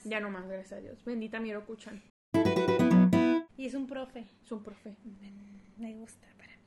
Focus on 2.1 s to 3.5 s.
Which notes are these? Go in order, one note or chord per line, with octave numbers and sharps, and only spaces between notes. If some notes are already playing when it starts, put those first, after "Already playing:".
E4 A4
F#4 B4
F#4 B4
F#4 B4
B3 E4
F#3 B3
B3 E4